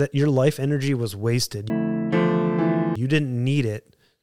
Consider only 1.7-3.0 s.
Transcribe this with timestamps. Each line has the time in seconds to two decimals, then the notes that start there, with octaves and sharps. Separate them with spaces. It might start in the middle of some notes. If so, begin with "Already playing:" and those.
Already playing: F2 D3 A3 E4
2.12 E2 D3 F3 A3
2.58 E3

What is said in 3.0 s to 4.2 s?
You didn't need it